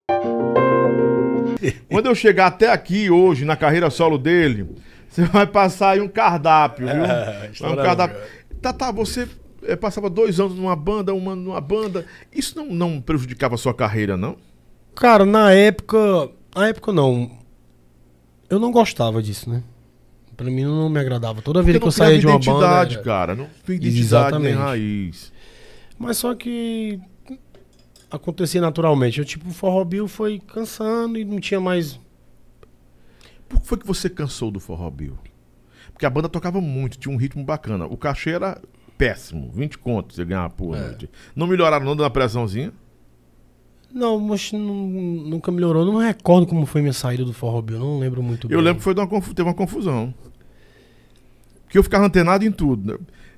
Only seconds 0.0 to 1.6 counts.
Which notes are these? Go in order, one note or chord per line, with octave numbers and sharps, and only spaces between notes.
F4 D5 G5
A#3
C3 A#4
C3 C5
F4 A#4
A#3 C5
C3 A#4
C3
A#3